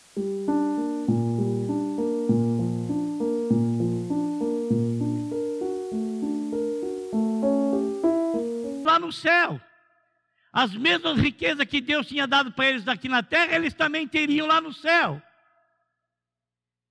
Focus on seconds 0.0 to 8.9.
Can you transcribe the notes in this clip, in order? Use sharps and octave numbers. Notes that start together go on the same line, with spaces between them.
G3
D4
A#3
A#2
G3
D4
A#3
A#2
F3
D4
A#3
A#2
F3
D4
A#3
A#2
D4
A#4
F#4
A3
D4
A#4
F#4
A3
C#4
G4
E4
A#3
C#4